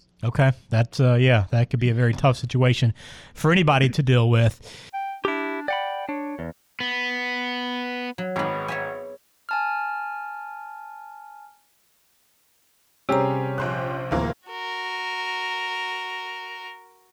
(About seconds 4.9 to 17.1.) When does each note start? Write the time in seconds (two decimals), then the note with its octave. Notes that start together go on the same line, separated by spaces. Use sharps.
4.94 G5
5.25 D4 E4 G4
5.68 D5 F#5 G5 B5
6.09 D4 C#5
6.39 E2
6.80 B3
8.18 F#3
8.36 G#1 G#2 B3 G#4
8.68 C#5 E5 G#5
9.49 G#5 A5 F6
13.09 C3 G3 C4 C#4 G4 G#4 A#5
13.58 A#1 C5 F#6
14.11 D1 E3 A#3 C4 A#4
14.48 F#4 A#4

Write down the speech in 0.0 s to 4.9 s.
Okay. That's, uh, yeah, that could be a very tough situation for anybody to deal with.